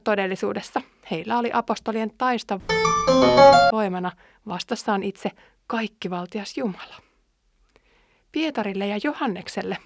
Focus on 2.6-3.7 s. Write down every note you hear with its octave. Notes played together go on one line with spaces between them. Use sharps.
A4
D6
C4
B2
C#4
F5